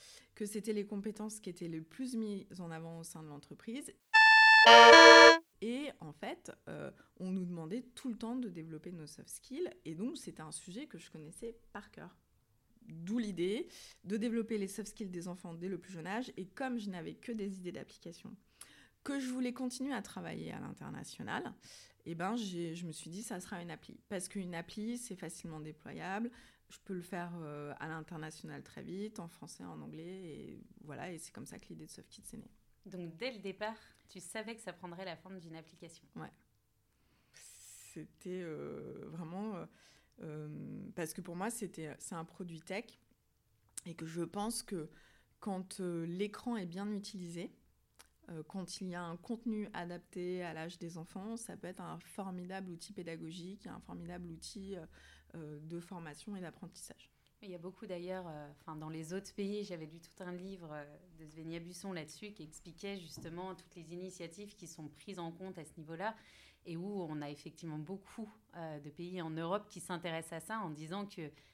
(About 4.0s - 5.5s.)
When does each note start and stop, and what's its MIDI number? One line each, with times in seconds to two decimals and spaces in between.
4.15 4.62 81
4.66 4.89 58
4.66 5.29 70
4.66 5.29 74
4.92 5.32 64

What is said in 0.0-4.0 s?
que c'était les compétences qui étaient les plus mises en avant au sein de l'entreprise.